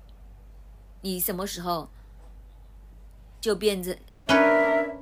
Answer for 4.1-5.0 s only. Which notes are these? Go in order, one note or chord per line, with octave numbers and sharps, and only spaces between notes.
C#4 D4 A#4 B4 C#5 E5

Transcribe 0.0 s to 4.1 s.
你什么时候就变成